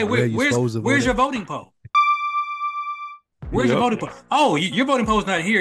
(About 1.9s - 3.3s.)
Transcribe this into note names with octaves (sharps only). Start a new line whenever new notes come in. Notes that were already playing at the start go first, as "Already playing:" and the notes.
D6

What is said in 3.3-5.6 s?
Where's your voting poll? Oh, you, your voting poll's not here.